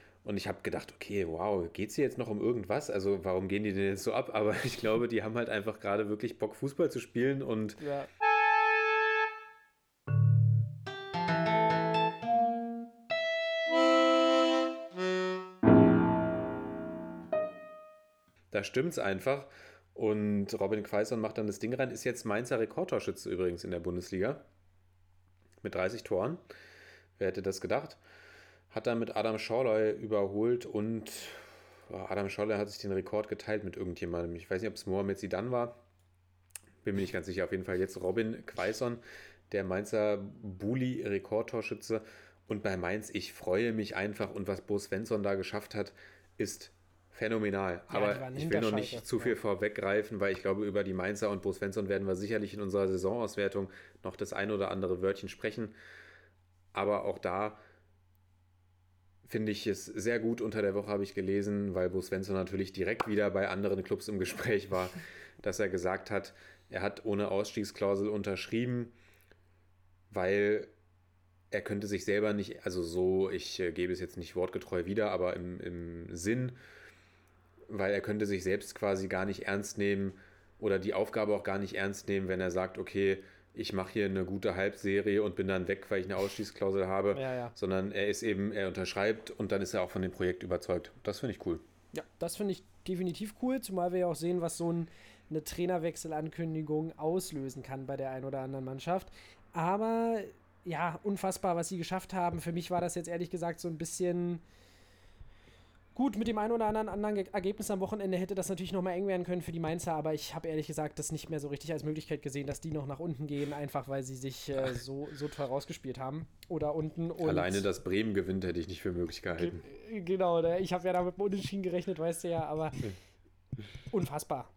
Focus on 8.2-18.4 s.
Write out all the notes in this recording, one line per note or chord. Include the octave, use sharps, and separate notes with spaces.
A4 G#5 A5
A2 D3
G4
F3
E3
A3
E3
A5
A#3
E5
C4 E4
F#3
A#1 F2 A2
D#5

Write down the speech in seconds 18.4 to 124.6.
da stimmt es einfach. Und Robin Quaison macht dann das Ding rein, ist jetzt Mainzer Rekordtorschütze übrigens in der Bundesliga. Mit 30 Toren. Wer hätte das gedacht? Hat dann mit Adam Schorloy überholt und oh, Adam Schorloy hat sich den Rekord geteilt mit irgendjemandem. Ich weiß nicht, ob es Mohamed Sidan war. Bin mir nicht ganz sicher. Auf jeden Fall jetzt Robin Quaison, der Mainzer Bulli-Rekordtorschütze. Und bei Mainz, ich freue mich einfach. Und was Bo Svensson da geschafft hat, ist phänomenal. die Aber ich will noch nicht zu viel vorweggreifen, weil ich glaube, über die Mainzer und Bo Svensson werden wir sicherlich in unserer Saisonauswertung noch das ein oder andere Wörtchen sprechen. Aber auch da finde ich es sehr gut. Unter der Woche habe ich gelesen, weil Bo Svensson natürlich direkt wieder bei anderen Clubs im Gespräch war, dass er gesagt hat, er hat ohne Ausstiegsklausel unterschrieben, weil er könnte sich selber nicht, also so, ich äh, gebe es jetzt nicht wortgetreu wieder, aber im, im Sinn, weil er könnte sich selbst quasi gar nicht ernst nehmen oder die Aufgabe auch gar nicht ernst nehmen, wenn er sagt, okay, ich mache hier eine gute Halbserie und bin dann weg, weil ich eine Ausstiegsklausel habe, Ja, ja. sondern er ist eben, er unterschreibt und dann ist er auch von dem Projekt überzeugt. Das finde ich cool. Ja, das finde ich definitiv cool, zumal wir ja auch sehen, was so ein, eine Trainerwechselankündigung auslösen kann bei der einen oder anderen Mannschaft. Aber ja, unfassbar, was sie geschafft haben. Für mich war das jetzt ehrlich gesagt so ein bisschen gut. Mit dem einen oder anderen anderen Ge- Ergebnis am Wochenende hätte das natürlich nochmal eng werden können für die Mainzer, aber ich habe ehrlich gesagt das nicht mehr so richtig als Möglichkeit gesehen, dass die noch nach unten gehen, einfach weil sie sich äh, so, so toll rausgespielt haben. Oder unten. Alleine, dass Bremen gewinnt, hätte ich nicht für möglich gehalten. Genau, ne? ich habe ja da mit dem Unentschieden gerechnet, weißt du ja, aber unfassbar.